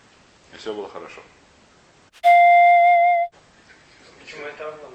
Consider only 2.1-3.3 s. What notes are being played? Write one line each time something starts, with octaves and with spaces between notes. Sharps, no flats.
F5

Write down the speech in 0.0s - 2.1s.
И все было хорошо.